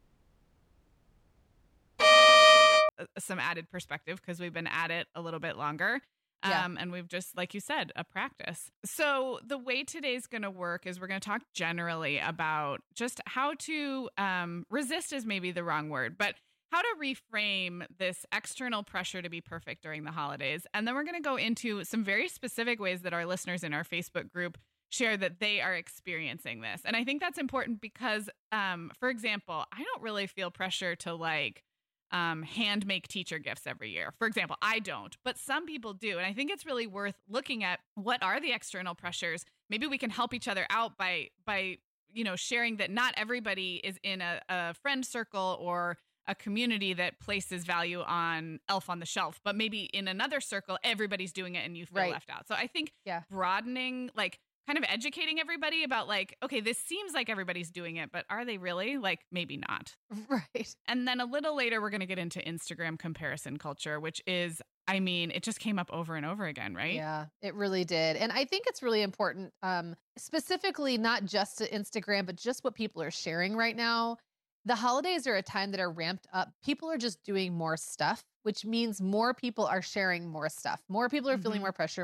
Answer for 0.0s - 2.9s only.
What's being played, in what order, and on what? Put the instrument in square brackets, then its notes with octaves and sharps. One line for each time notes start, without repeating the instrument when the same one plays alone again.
[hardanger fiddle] D#5 D6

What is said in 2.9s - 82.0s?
uh, some added perspective because we've been at it a little bit longer. Yeah. Um, and we've just, like you said, a practice. So, the way today's going to work is we're going to talk generally about just how to um, resist, is maybe the wrong word, but how to reframe this external pressure to be perfect during the holidays. And then we're going to go into some very specific ways that our listeners in our Facebook group share that they are experiencing this. And I think that's important because, um, for example, I don't really feel pressure to like um, hand make teacher gifts every year. For example, I don't, but some people do. And I think it's really worth looking at what are the external pressures. Maybe we can help each other out by, by, you know, sharing that not everybody is in a, a friend circle or a community that places value on elf on the shelf but maybe in another circle everybody's doing it and you feel right. left out so i think yeah. broadening like kind of educating everybody about like, okay, this seems like everybody's doing it, but are they really? Like, maybe not. Right. And then a little later, we're going to get into Instagram comparison culture, which is, I mean, it just came up over and over again, right? Yeah, it really did. And I think it's really important, um, specifically not just to Instagram, but just what people are sharing right now. The holidays are a time that are ramped up. People are just doing more stuff, which means more people are sharing more stuff. More people are mm-hmm. feeling more pressure.